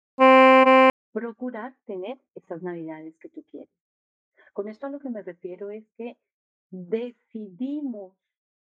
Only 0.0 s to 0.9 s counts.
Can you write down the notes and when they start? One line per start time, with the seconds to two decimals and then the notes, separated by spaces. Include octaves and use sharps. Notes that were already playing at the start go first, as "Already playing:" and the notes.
0.20 C4
0.65 C4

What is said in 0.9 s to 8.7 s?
procurar tener esas navidades que tú quieres? Con esto a lo que me refiero es que decidimos,